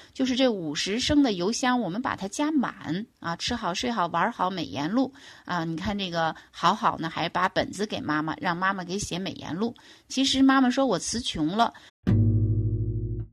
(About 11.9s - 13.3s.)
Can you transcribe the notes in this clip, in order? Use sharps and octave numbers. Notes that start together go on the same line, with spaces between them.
G#1 A#2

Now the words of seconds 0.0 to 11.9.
就是这五十升的油箱，我们把它加满啊，吃好、睡好、玩好，美颜录啊。你看这个好好呢，还把本子给妈妈，让妈妈给写美颜录。其实妈妈说我词穷了。